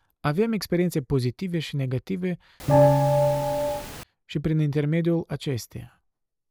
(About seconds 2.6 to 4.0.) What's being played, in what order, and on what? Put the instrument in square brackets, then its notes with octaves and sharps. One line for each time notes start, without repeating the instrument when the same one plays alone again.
[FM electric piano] C#3 D5 G#5 A5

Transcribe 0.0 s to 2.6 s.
avem experiențe pozitive și negative